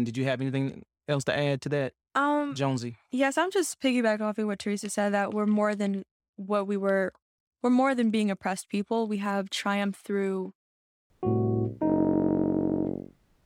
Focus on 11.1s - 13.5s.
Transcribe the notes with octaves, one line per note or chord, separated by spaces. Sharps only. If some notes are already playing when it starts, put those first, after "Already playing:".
C2 A2 F#4
F#1 D#4